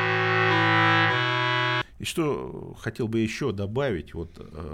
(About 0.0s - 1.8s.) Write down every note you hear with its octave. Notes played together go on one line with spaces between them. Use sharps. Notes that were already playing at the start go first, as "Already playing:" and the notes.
Already playing: A2 E3 F#4
E4
B2 E4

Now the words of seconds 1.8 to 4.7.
и что хотел бы еще добавить, вот,